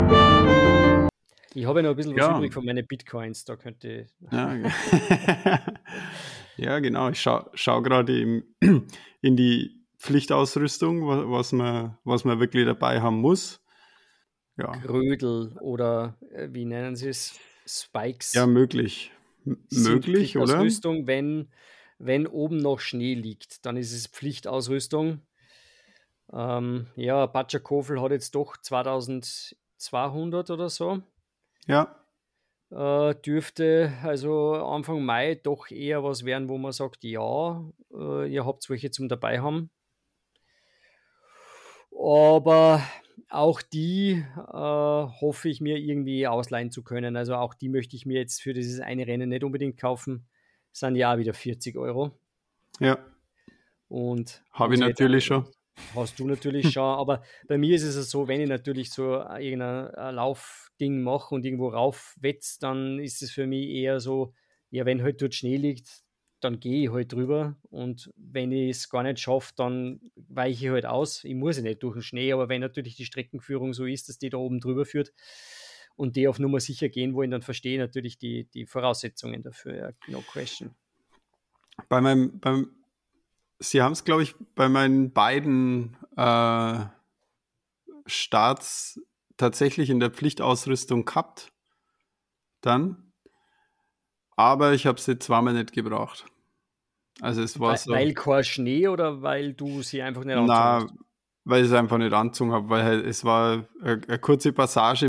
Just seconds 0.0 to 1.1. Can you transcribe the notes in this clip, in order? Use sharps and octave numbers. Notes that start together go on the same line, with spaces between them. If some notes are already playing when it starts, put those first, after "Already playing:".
Already playing: G1 F2
A3 D5
D#3
D3 C5
F2
D4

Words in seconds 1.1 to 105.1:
Ich habe ja noch ein bisschen was ja. übrig von meinen Bitcoins, da könnte ja, ja, genau. Ich schaue schau gerade in die Pflichtausrüstung, was man, was man wirklich dabei haben muss. Ja. Krödel oder äh, wie nennen sie es? Spikes. Ja, möglich möglich, oder? Ausrüstung, wenn, wenn oben noch Schnee liegt, dann ist es Pflichtausrüstung. Ähm, ja, Batschakofel hat jetzt doch 2200 oder so. Ja. Äh, dürfte also Anfang Mai doch eher was werden, wo man sagt, ja, äh, ihr habt welche zum dabei haben. Aber auch die äh, hoffe ich mir irgendwie ausleihen zu können. Also auch die möchte ich mir jetzt für dieses eine Rennen nicht unbedingt kaufen. Das sind ja wieder 40 Euro. Ja. Und habe ich natürlich schon. Hast du natürlich schon, aber bei mir ist es so, wenn ich natürlich so irgendein Laufding mache und irgendwo raufwetz, dann ist es für mich eher so, ja, wenn halt dort Schnee liegt, dann gehe ich halt drüber und wenn ich es gar nicht schaffe, dann weiche ich halt aus. Ich muss ja nicht durch den Schnee, aber wenn natürlich die Streckenführung so ist, dass die da oben drüber führt und die auf Nummer sicher gehen wollen, dann verstehe ich natürlich die, die Voraussetzungen dafür. Ja, no question. Bei meinem, beim, Sie haben es, glaube ich, bei meinen beiden äh, Starts tatsächlich in der Pflichtausrüstung gehabt. Dann. Aber ich habe sie zweimal nicht gebraucht. Also es war weil, so. Weil kein Schnee oder weil du sie einfach nicht angezogen hast? weil ich es einfach nicht angezogen habe, weil halt, es war eine, eine, kurze Passage